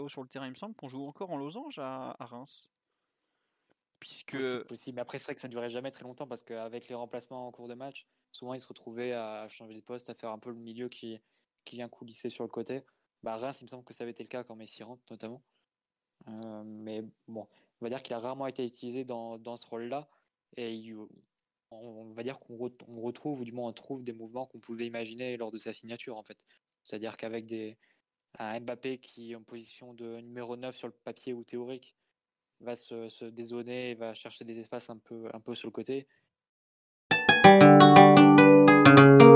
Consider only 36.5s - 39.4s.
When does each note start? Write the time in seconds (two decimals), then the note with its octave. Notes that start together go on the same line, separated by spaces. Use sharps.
37.11 A5
37.29 G#5
37.44 G3
37.61 D3
37.80 F#4
37.96 G3
38.17 D4
38.38 B4
38.68 G#4
38.85 C#3
38.97 C#3
39.20 A#3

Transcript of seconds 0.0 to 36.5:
haut sur le terrain. Il me semble qu'on joue encore en losange à, à Reims. Puisque... C'est possible, mais après, c'est vrai que ça ne durait jamais très longtemps parce qu'avec les remplacements en cours de match, souvent il se retrouvait à changer de poste, à faire un peu le milieu qui, qui vient coulisser sur le côté. Bah, Reims, il me semble que ça avait été le cas quand Messi rentre, notamment. Euh, mais bon, on va dire qu'il a rarement été utilisé dans, dans ce rôle-là. Et on, va dire qu'on retrouve, ou du moins on trouve des mouvements qu'on pouvait imaginer lors de sa signature, en fait. C'est-à-dire qu'avec des, un Mbappé qui est en position de numéro 9 sur le papier ou théorique va se, se dézoner, va chercher des espaces un peu, un peu sur le côté.